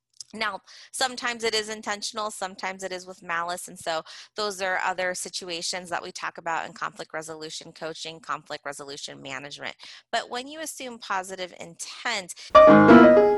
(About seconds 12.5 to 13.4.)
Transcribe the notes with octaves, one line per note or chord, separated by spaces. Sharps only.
D#5 D6
G#2 D#3
A#3 B3 E4 F4
D#5
G#4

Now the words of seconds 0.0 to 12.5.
Now, sometimes it is intentional, sometimes it is with malice. And so, those are other situations that we talk about in conflict resolution coaching, conflict resolution management. But when you assume positive intent,